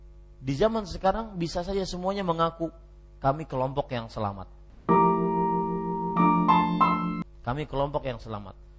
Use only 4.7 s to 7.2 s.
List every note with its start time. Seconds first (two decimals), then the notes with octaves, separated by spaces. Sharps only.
4.89 F3 A3 E4 G4 A#4 A#5 D6
6.16 F3 A3 D4 A#5 D6
6.48 A5 C6
6.81 C6 E6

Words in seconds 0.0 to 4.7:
di zaman sekarang bisa saja semuanya mengaku kami kelompok yang selamat.